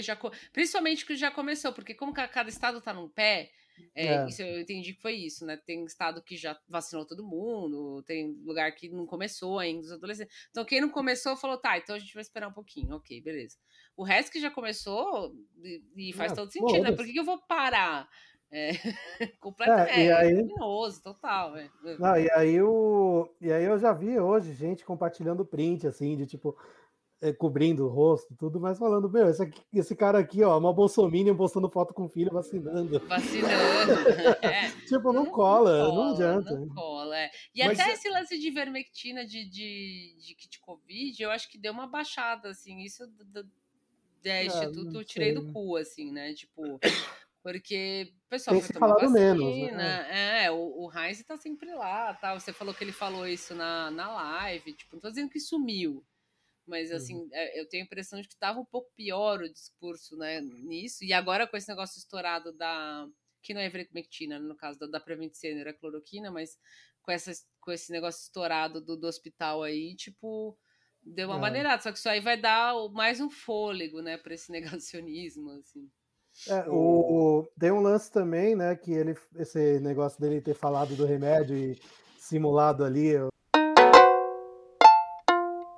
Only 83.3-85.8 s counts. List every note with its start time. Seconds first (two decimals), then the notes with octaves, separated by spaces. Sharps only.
83.54 D#4
83.77 F#3 A3 B3
83.93 F#4 B4 C5
84.81 F5 A5
85.28 F4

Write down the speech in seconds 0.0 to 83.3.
Já, principalmente que já começou, porque como ca- cada estado tá num pé, é, É. isso eu entendi que foi isso, né? Tem estado que já vacinou todo mundo, tem lugar que não começou ainda, os adolescentes. Então, quem não começou falou, tá, então a gente vai esperar um pouquinho, ok, beleza. O resto que já começou, e, faz Ah, todo sentido, né? Por que, que eu vou parar? É, completamente, É, aí- criminoso, total. É. Não, e aí o. E aí eu já vi hoje gente compartilhando print, assim, de tipo, é, cobrindo o rosto, tudo, mas falando, meu, esse, aqui- esse cara aqui, ó, uma bolsominion postando foto com o filho vacinando. Vacinando. é. Tipo, não, cola, não cola, adianta. Não cola, é. E Mas até é- esse lance de ivermectina de, de, de kit Covid, eu acho que deu uma baixada, assim, isso do, é, Ah, Instituto não eu tirei do cu, assim, né? Tipo, porque o pessoal Tem foi tomar vacina, menos, né? É, o, o Heinz tá sempre lá, tal. Você falou que ele falou isso na, na live, tipo, não tô dizendo que sumiu, mas assim, Uhum. é, eu tenho a impressão de que tava um pouco pior o discurso, né, nisso, e agora com esse negócio estourado da que não é ivermectina, no caso da, da Prevent-Senior, é cloroquina, mas com, essa, com esse negócio estourado do, do hospital aí, tipo, deu uma É. maneirada. Só que isso aí vai dar mais um fôlego, né, para esse negacionismo, assim. É, o, o- tem um lance também, né, que ele, esse negócio dele ter falado do remédio e simulado ali,